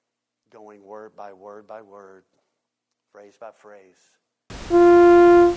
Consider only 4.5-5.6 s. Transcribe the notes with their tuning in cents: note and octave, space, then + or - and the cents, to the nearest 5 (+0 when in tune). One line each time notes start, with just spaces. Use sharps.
F4 -5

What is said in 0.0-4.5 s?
going word by word by word, phrase by phrase,